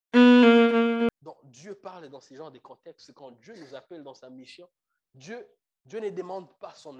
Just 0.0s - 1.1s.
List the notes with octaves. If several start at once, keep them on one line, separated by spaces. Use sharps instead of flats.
B3
A#3
A#3